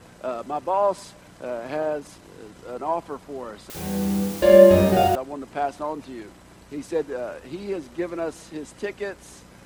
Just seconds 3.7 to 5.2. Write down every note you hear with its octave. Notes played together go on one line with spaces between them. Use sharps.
E2 G2
G3 A3 F4 C#5 D5 F5
F#2 G3 D#5
F#4 F5